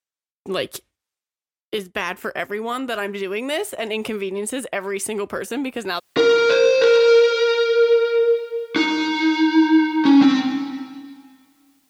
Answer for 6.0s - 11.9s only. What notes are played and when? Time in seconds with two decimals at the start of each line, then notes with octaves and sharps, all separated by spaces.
6.17 A#4
6.49 C5
6.81 A#4
8.76 D#4
10.05 C#4
10.22 C4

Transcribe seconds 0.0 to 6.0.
like is bad for everyone that I'm doing this and inconveniences every single person because now